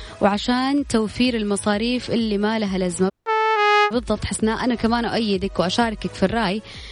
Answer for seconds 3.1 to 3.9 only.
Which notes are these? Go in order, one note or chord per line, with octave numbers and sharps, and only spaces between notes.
A4
G#4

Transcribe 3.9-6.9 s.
بالضبط حسناء أنا كمان أؤيدك وأشاركك في الرأي.